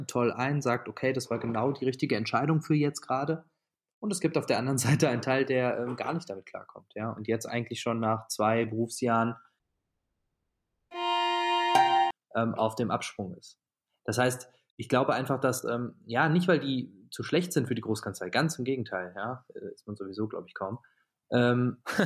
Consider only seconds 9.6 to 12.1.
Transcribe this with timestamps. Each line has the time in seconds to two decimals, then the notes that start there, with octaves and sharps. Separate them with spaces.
10.94 F4 A#5
11.75 G5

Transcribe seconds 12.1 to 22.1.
ähm, auf dem Absprung ist. Das heißt, ich glaube einfach, dass, ähm, ja, nicht weil die zu schlecht sind für die Großkanzlei, ganz im Gegenteil, ja, äh, ist man sowieso, glaube ich, kaum, ähm,